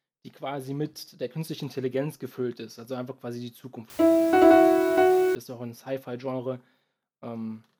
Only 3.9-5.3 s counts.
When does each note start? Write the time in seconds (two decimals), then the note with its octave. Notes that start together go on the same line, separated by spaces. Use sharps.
3.99 E4
4.33 F#4
4.42 E4
4.50 F#4
4.97 F#4